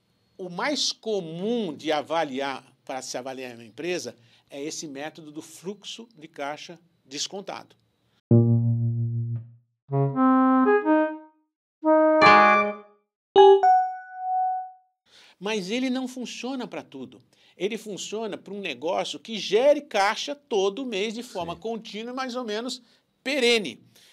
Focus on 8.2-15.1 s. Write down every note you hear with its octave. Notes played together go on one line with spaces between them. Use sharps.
A#2
C#3
C4
G#4
D#4
D#4
G#3 F#4 G#4 D5 D6
G4 G#5
F#5